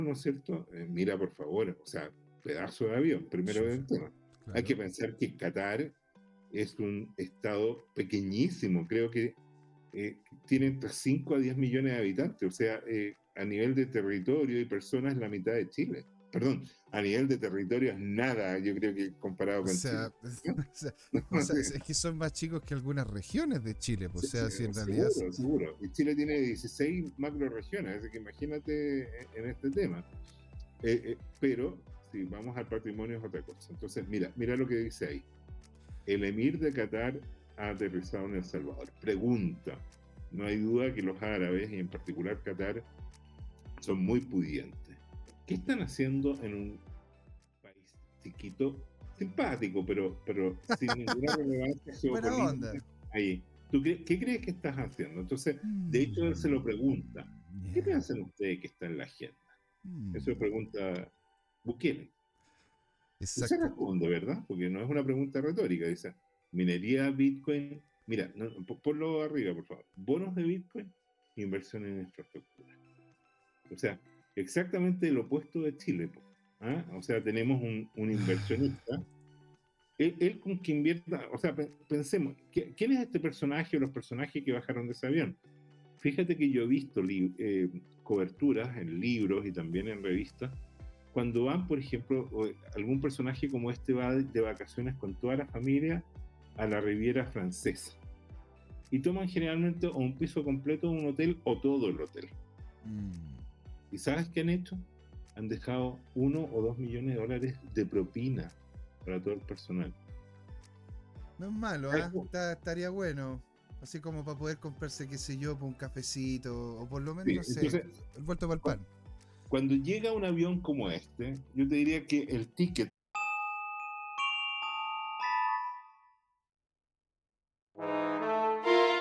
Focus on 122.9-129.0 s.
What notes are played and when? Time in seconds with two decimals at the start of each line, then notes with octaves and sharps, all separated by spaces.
123.15 G#5 D#6 E7
123.80 D#7
124.18 C#6 D7 F7
124.62 A5 D#6
125.20 A5 B5 A6 B6
127.78 G#2 E3 D#4
128.20 A3
128.64 E4 F4 A#4